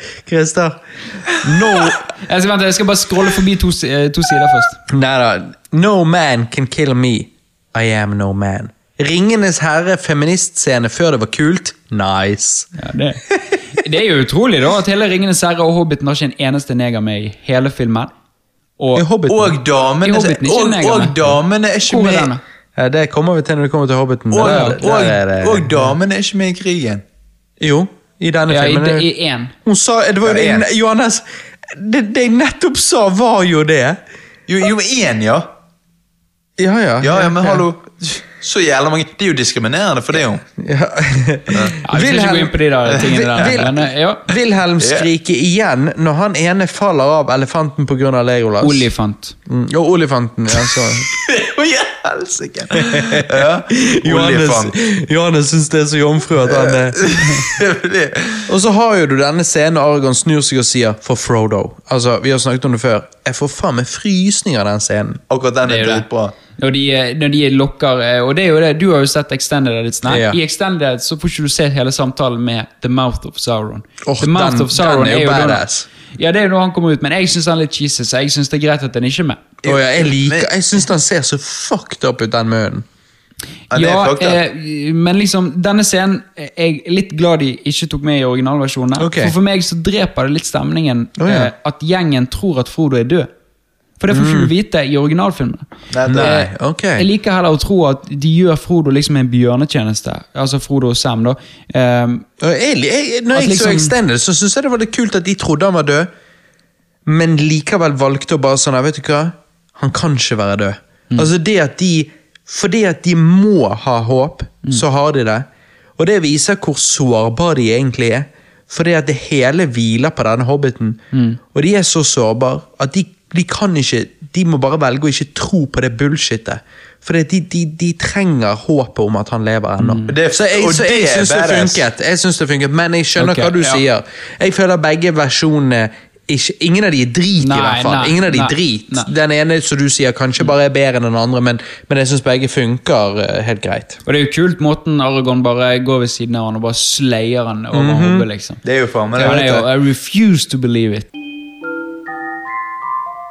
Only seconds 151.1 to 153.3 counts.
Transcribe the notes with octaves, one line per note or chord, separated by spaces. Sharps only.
D4 D#7 G7
E4 B4 F6
E4 G5 D#6 A6 A#6
C6 A6 B6 C7
B5 C6 D6
F5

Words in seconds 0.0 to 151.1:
Christer. No Jeg skal, vent, jeg skal bare scrolle forbi to, eh, to sider først. Nei da. No man can kill me. I am no man. Ringenes herre feministscene før det var kult. Nice. Ja, det, det er jo utrolig da at hele Ringenes herre og Hobbiten har ikke en eneste neger med i hele filmen. Og. Og damene, og, og damene er ikke med det kommer vi til når det kommer til Hobbiten. og, der- der og, er det- og damene er ikke med i krigen. Jo, i denne ja, filmen. i én. Hun sa det var jo Ja, en. det, Johannes, det, det jeg nettopp sa, var jo det. Jo, jo én, ja. Ja, ja. Ja, ja, men hallo. Så jævla mange Det er jo diskriminerende for det, jo. Ja. Vi skal ikke gå inn på de der tingene der. Vil- Men, eh, ja. Wilhelm skriker igjen når han ene faller av elefanten pga. Legolas. Olifant. Mm, og olifanten. Ja, så. Helsike! Ja. Johannes. Johannes syns det er så jomfru at han er Og så har jo du denne scenen Argon snur seg og sier 'for Frodo'. Altså, Vi har snakket om det før. Jeg får faen meg frysninger av den scenen. Akkurat den er er dritbra. Når de, når de lokker eh, Og det er jo det, du har jo sett Extended Editsene. Ja. I Extended Edits så får ikke du se hele samtalen med The Mouth of Sauron. Oh, The Mouth den- of Sauron den er jo da- badass. Ja, det er jo når han kommer ut, men jeg syns han er litt cheesy, så jeg syns det er greit at han ikke er med. Oh, ja, jeg liker Jeg syns han ser så fucked up ut, den munnen. Ja, Ja, eh, men liksom, denne scenen er jeg litt glad de ikke tok med i originalversjonen. Okay. For for meg så dreper det litt stemningen oh, ja. eh, at gjengen tror at Frodo er død. For det får ikke du vite i originalfilmen. Nei, Nei, Eh, ok. Jeg liker heller å tro at de gjør Frodo liksom en bjørnetjeneste. Altså Frodo og Sam, da. Um, jeg, jeg, når jeg jeg så liksom- Extended, så syns jeg det var litt kult at de trodde han var død, men likevel valgte å bare sånn Vet du hva? Han kan ikke være død. Altså det at de Fordi at de må ha håp, så har de det. Og det viser hvor sårbare de egentlig er. Fordi at det hele hviler på denne hobbiten. Og de er så sårbare at de, de kan ikke De må bare velge å ikke tro på det bullshitet. For de, de, de trenger håpet om at han lever ennå. Mm. Så jeg, så jeg syns det funket. Jeg synes det funket, Men jeg skjønner okay, hva du ja. sier. Jeg føler begge versjonene ikke, Ingen av de er drit, Nei, i hvert fall. nei, Ingen av de nei, er drit. nei. Den ene som du sier kanskje bare er bedre enn den andre, men, men jeg syns begge funker uh, helt greit. og det er jo kult måten Aragon bare går ved siden av han og bare slayer han over Mhm. hodet, liksom. Det er jo faen meg Ja, det det. er jo, I refuse to believe it.